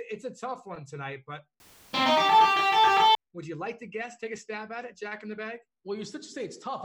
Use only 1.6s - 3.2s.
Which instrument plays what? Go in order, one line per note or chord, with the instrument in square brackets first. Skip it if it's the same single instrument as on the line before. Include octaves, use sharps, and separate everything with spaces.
[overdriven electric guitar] C4
D#4
G4
A4
G4
G4
A4
G4
A4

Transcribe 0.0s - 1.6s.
It's a tough one tonight, but